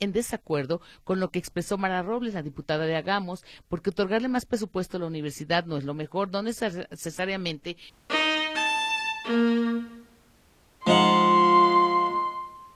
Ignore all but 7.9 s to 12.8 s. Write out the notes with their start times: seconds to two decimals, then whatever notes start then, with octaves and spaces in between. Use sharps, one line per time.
8.10 D#4
8.55 A5
9.24 A#3
10.87 F3 G#3 D#4 F4 F#5 C6